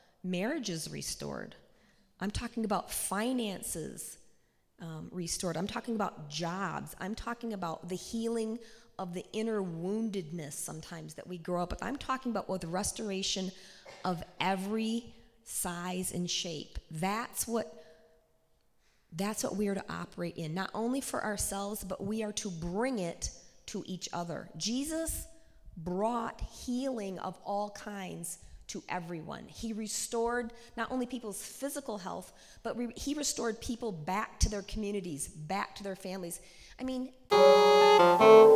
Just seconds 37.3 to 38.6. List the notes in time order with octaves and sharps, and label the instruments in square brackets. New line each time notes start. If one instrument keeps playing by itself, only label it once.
[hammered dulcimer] F#3 G3 [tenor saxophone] G#4
[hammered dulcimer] A5
[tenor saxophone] F3 [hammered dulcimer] G4
[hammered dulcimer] D3 D#3 C4 [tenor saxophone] A3